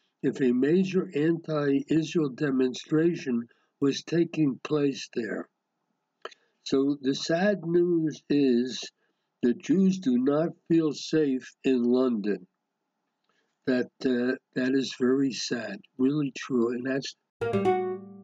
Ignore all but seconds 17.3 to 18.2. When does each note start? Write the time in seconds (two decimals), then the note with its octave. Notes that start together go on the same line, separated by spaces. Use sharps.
17.41 A#3
17.53 G3
17.65 F#4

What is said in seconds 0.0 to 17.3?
if a major anti Israel demonstration was taking place there. So the sad news is that Jews do not feel safe in London. That uh, that is very sad, really true, and that's